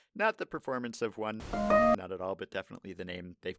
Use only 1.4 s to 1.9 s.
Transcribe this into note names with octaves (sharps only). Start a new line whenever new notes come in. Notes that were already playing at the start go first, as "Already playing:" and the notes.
G#3 F5
D#5
A#3